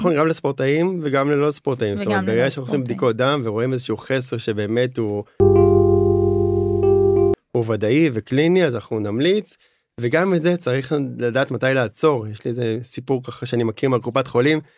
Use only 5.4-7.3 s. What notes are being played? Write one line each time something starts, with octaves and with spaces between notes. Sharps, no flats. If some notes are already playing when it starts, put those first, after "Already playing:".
Already playing: G#1 G2 G3 F4 G4 G#4
F4
G4
F4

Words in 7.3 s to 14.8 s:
הוא ודאי וקליני אז אנחנו נמליץ. וגם את זה צריך לדעת מתי לעצור יש לי איזה סיפור ככה שאני מכיר מהקופת חולים